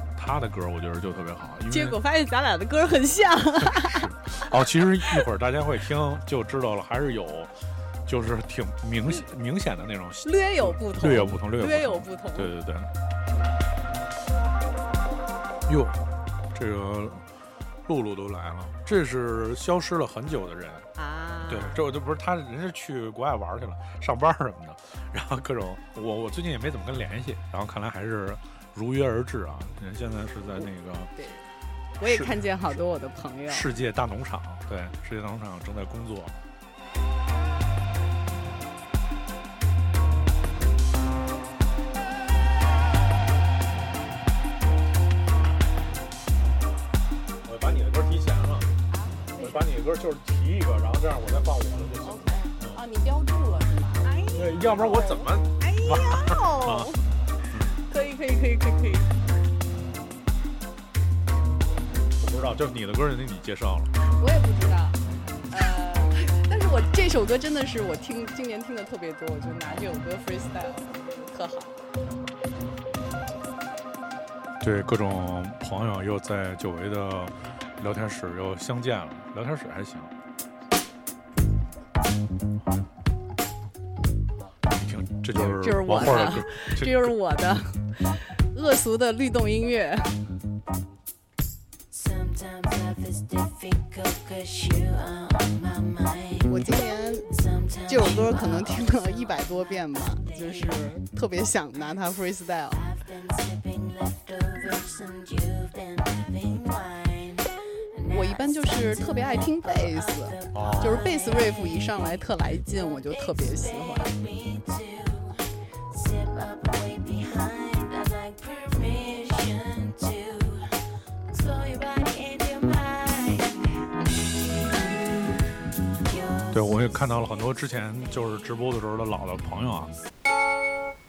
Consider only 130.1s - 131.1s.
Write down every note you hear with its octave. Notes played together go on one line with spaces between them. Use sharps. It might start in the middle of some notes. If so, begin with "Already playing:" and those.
C#4 A4 C#7